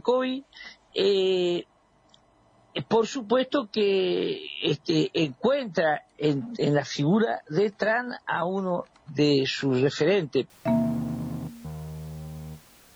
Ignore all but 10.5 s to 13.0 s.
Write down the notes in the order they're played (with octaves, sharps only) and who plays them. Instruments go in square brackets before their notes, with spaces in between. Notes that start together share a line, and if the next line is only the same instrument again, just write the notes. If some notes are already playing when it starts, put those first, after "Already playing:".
[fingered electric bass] E2 C3 D#3 [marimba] A#3 E5
[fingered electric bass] D#2